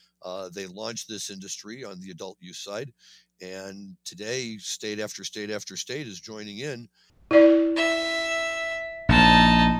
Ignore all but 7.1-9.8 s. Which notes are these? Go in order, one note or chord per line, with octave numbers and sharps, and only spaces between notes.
E4 D5
E5
A#1 D#4 A5